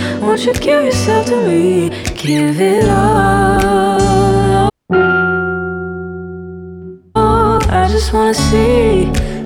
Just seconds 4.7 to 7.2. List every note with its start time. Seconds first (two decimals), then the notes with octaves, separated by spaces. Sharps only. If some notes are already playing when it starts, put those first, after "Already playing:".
4.90 F2 F3 F#4 F6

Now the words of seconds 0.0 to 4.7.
Won't you give yourself to me? Give it all.